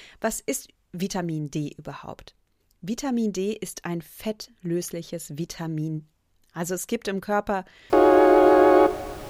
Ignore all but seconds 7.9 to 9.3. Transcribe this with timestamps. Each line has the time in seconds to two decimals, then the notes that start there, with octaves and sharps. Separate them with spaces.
7.93 D#4 F4 F#4 G#4 C#5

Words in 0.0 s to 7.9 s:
Was ist Vitamin D überhaupt? Vitamin D ist ein fettlösliches Vitamin also es gibt im Körper